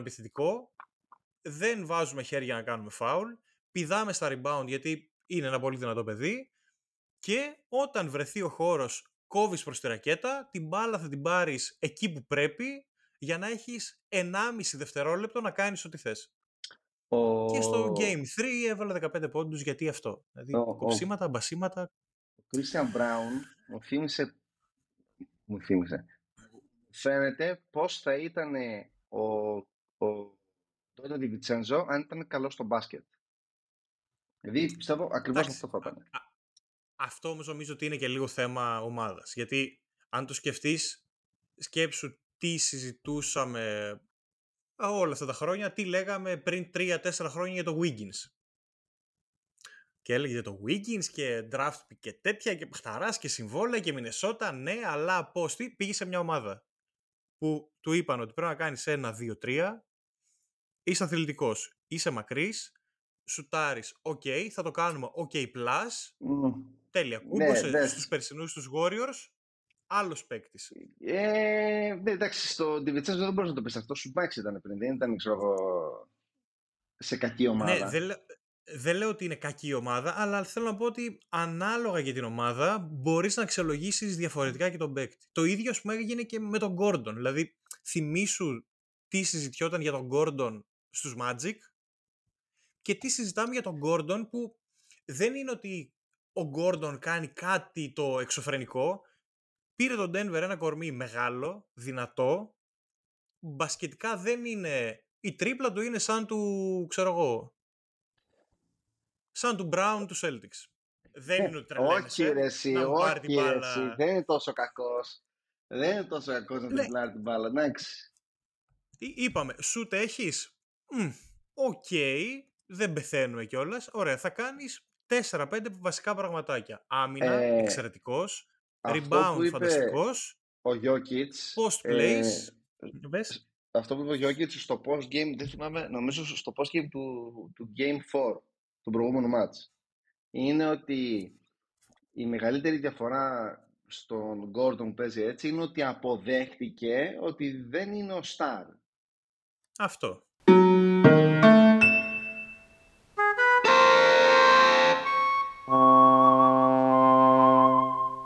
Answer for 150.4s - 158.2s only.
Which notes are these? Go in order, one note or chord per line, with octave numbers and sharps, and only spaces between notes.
F#3
D#3
A3
E7
G#4
B4 B5
A4 A#4 C5
C#6
C3 C#6
C6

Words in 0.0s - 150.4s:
επιθετικό. Δεν βάζουμε χέρια να κάνουμε φάουλ πηδάμε στα rebound γιατί είναι ένα πολύ δυνατό παιδί και όταν βρεθεί ο χώρος κόβεις προς τη ρακέτα, την μπάλα θα την πάρεις εκεί που πρέπει για να έχεις 1,5 δευτερόλεπτο να κάνεις ό,τι θες. Ο... Και στο Game 3 έβαλε 15 πόντους γιατί αυτό. Δηλαδή ο... κοψίματα, μπασίματα. Ο Christian Brown μου θύμισε, μου θύμισε, φαίνεται πώς θα ήταν ο, ο Τότε Διβιτσένζο αν ήταν καλός στο μπάσκετ. Δηλαδή πιστεύω ακριβώς αυτό θα ήταν. Αυτό όμως νομίζω ότι είναι και λίγο θέμα ομάδας. Γιατί αν το σκεφτείς, σκέψου τι συζητούσαμε όλα αυτά τα χρόνια, τι λέγαμε πριν 3-4 χρόνια για το Wiggins. Και έλεγε για το Wiggins και draft και τέτοια και παιχταράς και συμβόλαια και Μινεσότα. Ναι, αλλά πώς τι πήγε σε μια ομάδα που του είπαν ότι πρέπει να κάνεις ένα, δύο, τρία. Είσαι αθλητικός, είσαι μακρύς, σουτάρεις, οκ, θα το κάνουμε ok plus, τέλεια. Ναι, Κούμπωσε ναι, στους περσινούς τους Warriors, άλλος παίκτης. Ε, ναι, εντάξει, στο Divincenzo δεν μπορείς να το πεις αυτό, σου ήταν πριν, δεν ήταν, ξέρω εγώ, σε κακή ομάδα. Ναι, δεν, δεν λέω ότι είναι κακή ομάδα, αλλά θέλω να πω ότι ανάλογα για την ομάδα μπορείς να αξιολογήσεις διαφορετικά και τον παίκτη. Το ίδιο, ας πούμε, έγινε και με τον Gordon. Δηλαδή, θυμήσου τι συζητιόταν για τον Gordon στους Magic και τι συζητάμε για τον Gordon που δεν είναι ότι ο Gordon κάνει κάτι το εξωφρενικό. Πήρε τον Denver ένα κορμί μεγάλο, δυνατό. Μπασκετικά δεν είναι... Η τρίπλα του είναι σαν του, ξέρω εγώ, σαν του Brown του Celtics. Δεν είναι ότι τρελαίνεσαι. Όχι ρε εσύ, όχι ρε εσύ. Δεν είναι τόσο κακός. Δεν είναι τόσο κακός να ναι. την μπάλα. Εντάξει. Είπαμε, σουτ έχεις; Οκ, δεν πεθαίνουμε κιόλας. Ωραία, θα κάνεις 4-5 βασικά πραγματάκια. Άμυνα, ε, εξαιρετικός. Rebound, είπε φανταστικός. Ο Γιόκιτς. Post plays. Ε, αυτό που είπε ο Γιόκιτς στο post game, δεν θυμάμαι, νομίζω στο post game του, του Game 4, του προηγούμενου match, είναι ότι η μεγαλύτερη διαφορά στον Gordon που παίζει έτσι είναι ότι αποδέχτηκε ότι δεν είναι ο Star. Αυτό.